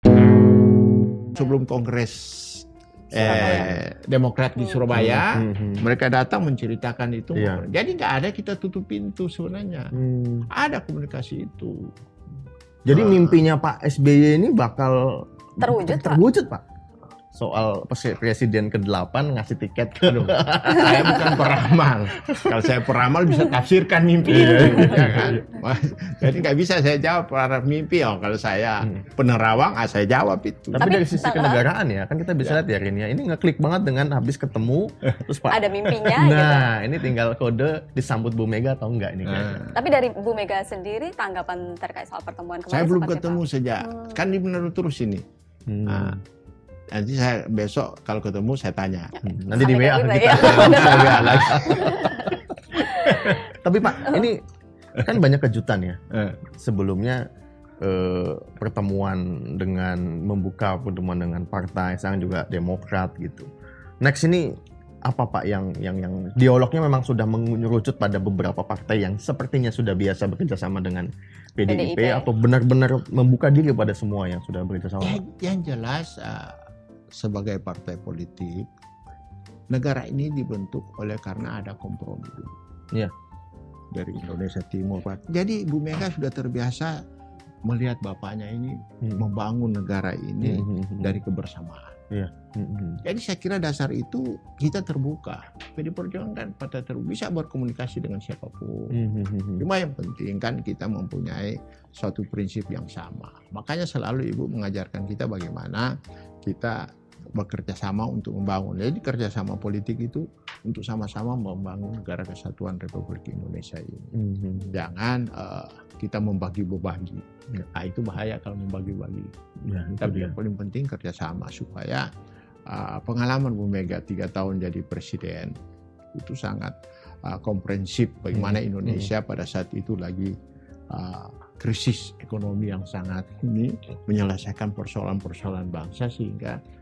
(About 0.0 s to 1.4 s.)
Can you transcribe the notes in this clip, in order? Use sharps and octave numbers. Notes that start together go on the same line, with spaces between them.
G#2 B2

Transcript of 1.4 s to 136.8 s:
sebelum kongres eh, Demokrat di Hmm. Surabaya, Hmm, hmm, mereka datang menceritakan itu. Iya. Jadi nggak ada kita tutup pintu sebenarnya. hmm. Ada komunikasi itu. Jadi Ah. mimpinya Pak SBY ini bakal Terwujud, Pak. terwujud Pak. Soal pres- presiden ke-8 ngasih tiket ke Aduh, saya bukan peramal. Kalau saya peramal bisa tafsirkan mimpi Iya. ya kan? Jadi nggak bisa saya jawab para mimpi. Oh, kalau saya Hmm. penerawang, ah, saya jawab itu. Tapi, Tapi- dari sisi kenegaraan ya, kan kita bisa lihat ya Rin ya, ini ngeklik banget dengan habis ketemu, terus Pak. Ada mimpinya gitu. Nah, ini tinggal kode disambut Bu Mega atau enggak ini Nah. Tapi dari Bu Mega sendiri tanggapan terkait soal pertemuan kemarin saya belum ketemu apa? sejak Hmm. kan di menurut terus ini. Hmm. Nah, nanti saya besok kalau ketemu saya tanya. Hmm. Nanti di WA kita. ya. WA lagi. Tapi Pak, ini kan banyak kejutan ya. Eh, Sebelumnya eh, pertemuan dengan membuka pertemuan dengan partai, sekarang juga Demokrat gitu. Next ini apa Pak yang yang yang dialognya memang sudah mengerucut pada beberapa partai yang sepertinya sudah biasa bekerja sama dengan PDIP, PDIP. atau benar-benar membuka diri pada semua yang sudah bekerja sama? ya, Pak? yang jelas ah, sebagai partai politik negara ini dibentuk oleh karena ada kompromi. Iya. Dari Indonesia Timur, Pak. Jadi Bu Mega sudah terbiasa melihat bapaknya ini Hmm. membangun negara ini Hmm, hmm, hmm. dari kebersamaan. Hmm, hmm. Jadi saya kira dasar itu kita terbuka. PD Perjuangan partai terbuka bisa berkomunikasi dengan siapa pun. Hmm, hmm, hmm, hmm. Cuma yang penting kan kita mempunyai suatu prinsip yang sama. Makanya selalu Ibu mengajarkan kita bagaimana kita bekerja sama untuk membangun. Jadi kerjasama politik itu untuk sama-sama membangun negara kesatuan Republik Indonesia ini. Hmm, hmm. Jangan eh, kita membagi-bagi. Nah, itu bahaya kalau membagi-bagi. Ya, itu Tapi dia. yang paling penting kerjasama supaya uh, pengalaman Bu Mega tiga tahun jadi presiden itu sangat uh, komprehensif bagaimana Hmm, Indonesia pada saat itu lagi uh, krisis ekonomi yang sangat ini menyelesaikan persoalan-persoalan bangsa sehingga